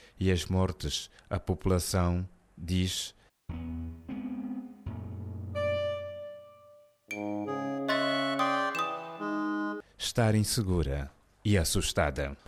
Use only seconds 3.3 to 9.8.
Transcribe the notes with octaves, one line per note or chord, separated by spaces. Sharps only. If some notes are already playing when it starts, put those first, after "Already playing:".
E2 A#3 B3
G#3 B3 C4
F#2 A#2 A3
D5
G#2 D7
C#3 G#4
D#5 E5 C6 C#6 F#6 A6
D5 G5 C6 D#6
E3 D#6 E7
G#3 D#4